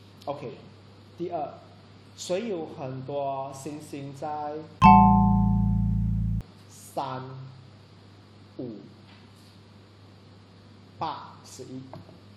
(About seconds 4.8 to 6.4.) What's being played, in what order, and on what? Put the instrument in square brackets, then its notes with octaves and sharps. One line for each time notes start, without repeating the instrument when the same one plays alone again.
[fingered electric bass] A1 G3 [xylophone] F#5 A5 C6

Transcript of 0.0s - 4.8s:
OK，第二，所以有很多星星在